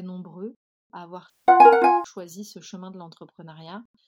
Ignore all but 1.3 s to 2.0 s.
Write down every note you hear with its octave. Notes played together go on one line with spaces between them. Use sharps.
F4 F#5
A#4 G#5
F#5
F4 G#5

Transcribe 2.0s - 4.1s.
choisi ce chemin de l'entrepreneuriat.